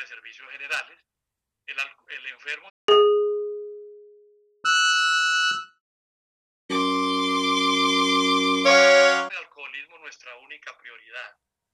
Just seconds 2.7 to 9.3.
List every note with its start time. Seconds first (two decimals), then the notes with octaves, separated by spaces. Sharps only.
2.88 G#4
4.65 E6 F#6
6.70 F#2 C6 D6
8.65 F#3 C#4 C#5 F5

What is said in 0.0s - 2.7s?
de Servicios Generales. El, el enfermo